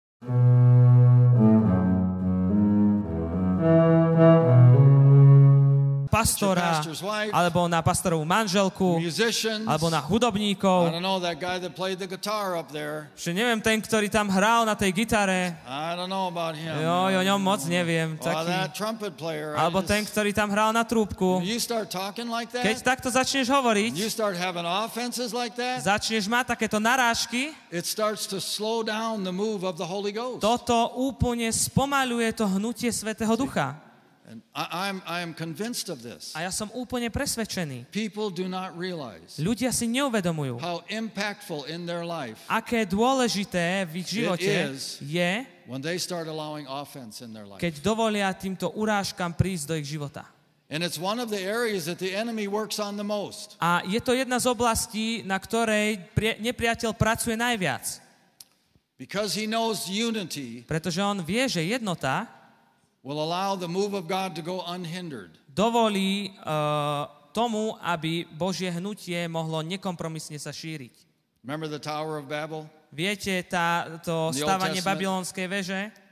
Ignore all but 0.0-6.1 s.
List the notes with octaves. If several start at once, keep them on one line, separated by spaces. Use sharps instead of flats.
B2
A2
F#2
F#2
G#2
E2
F#2
E3
E3
B2
C#3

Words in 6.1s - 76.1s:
pastora, wife, alebo na pastorovú manželku, musicians. alebo na I hudobníkov, don't know, that guy that played the guitar up there. že neviem, ten, ktorý tam hral na tej gitare, I don't know about him. jo, o ňom moc neviem, Or that taký, trumpet player. I alebo ten, ktorý tam hral na trúbku. you start talking like Keď that, takto začneš hovoriť, you start having offenses like that, začneš mať takéto narážky, it starts to slow down the move of the Holy Ghost. toto úplne spomaluje to hnutie Svetého Ducha. And I, I'm, I am convinced of this. A ja som úplne presvedčený. People do not realize Ľudia si neuvedomujú, how impactful in their life aké dôležité v ich živote is. je, when they start allowing offense in their life. keď dovolia týmto urážkam prísť do ich života. A je to jedna z oblastí, na ktorej nepriateľ pracuje najviac. Because he knows unity Pretože on vie, že jednota will allow the move of God to go unhindered. dovolí uh, tomu, aby Božie hnutie mohlo nekompromisne sa šíriť. Remember the Tower of Babel? Viete tá, to stávanie babylonskej veže?